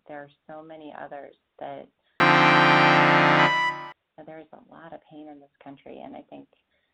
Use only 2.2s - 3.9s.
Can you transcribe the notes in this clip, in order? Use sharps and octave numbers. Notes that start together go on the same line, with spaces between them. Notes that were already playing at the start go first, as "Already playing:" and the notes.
Already playing: D3 F3 C4 D#4 G5
B5